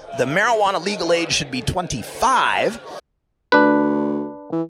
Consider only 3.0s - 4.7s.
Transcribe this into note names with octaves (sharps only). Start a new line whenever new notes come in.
D2 D4 B4
E3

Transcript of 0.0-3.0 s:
the marijuana legal age should be 25.